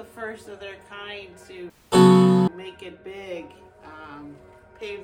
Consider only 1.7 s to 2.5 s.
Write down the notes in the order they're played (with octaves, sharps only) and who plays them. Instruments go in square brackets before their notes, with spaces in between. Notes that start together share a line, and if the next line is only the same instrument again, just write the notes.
[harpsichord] C#3 F#3 B3 F#4 A4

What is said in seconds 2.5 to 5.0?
make it big, um, pave